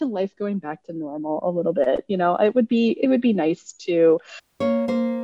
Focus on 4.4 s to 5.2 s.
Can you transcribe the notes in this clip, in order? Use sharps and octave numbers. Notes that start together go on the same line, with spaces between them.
A#3 C#5
A#3 C5